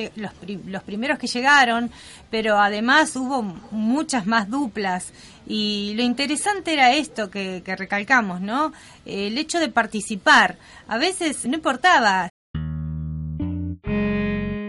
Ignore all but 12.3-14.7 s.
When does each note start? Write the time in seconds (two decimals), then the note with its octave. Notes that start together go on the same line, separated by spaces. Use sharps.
12.54 D#2
13.40 F2 D4
13.86 F#1 G#3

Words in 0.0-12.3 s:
los, primeros que llegaron, pero además hubo muchas más duplas. Y lo interesante era esto que, que, recalcamos, ¿no? El hecho de participar. A veces no importaba